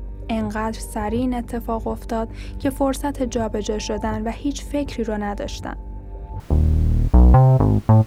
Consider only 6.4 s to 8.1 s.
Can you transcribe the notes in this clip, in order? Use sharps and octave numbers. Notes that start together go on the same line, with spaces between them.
D#1
B1
C3
G#1
A2